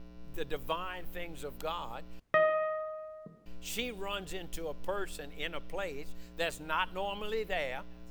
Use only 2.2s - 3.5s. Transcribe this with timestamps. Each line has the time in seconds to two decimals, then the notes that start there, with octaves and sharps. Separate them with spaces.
2.34 D#5